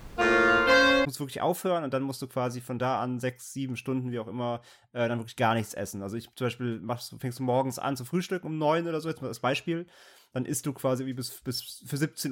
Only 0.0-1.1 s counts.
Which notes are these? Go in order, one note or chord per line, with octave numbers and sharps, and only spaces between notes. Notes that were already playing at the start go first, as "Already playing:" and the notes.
A2 A#3 F4
C#4 C5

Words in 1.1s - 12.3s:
musst du wirklich aufhören und dann musst du quasi von da an sechs, sieben Stunden, wie auch immer, äh, dann wirklich gar nichts essen. Also ich zum Beispiel machst, fängst du morgens an zu frühstücken um neun oder so, jetzt mal das Beispiel. Dann isst du quasi wie bis, bis für 17